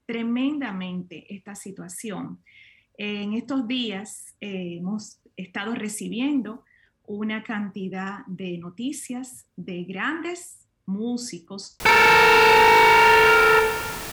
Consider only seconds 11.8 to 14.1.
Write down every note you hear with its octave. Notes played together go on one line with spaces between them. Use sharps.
A4 A#4